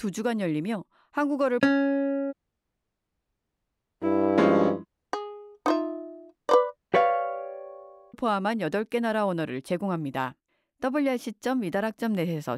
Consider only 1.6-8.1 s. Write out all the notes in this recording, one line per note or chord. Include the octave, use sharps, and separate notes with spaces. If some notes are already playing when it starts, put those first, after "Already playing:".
C#4
G2 E4
F3 G#3 C#4
G#4
D#4 F4 E5
B4 C5 D5
G4 B4 C#5 D5 F5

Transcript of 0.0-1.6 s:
2주간 열리며 한국어를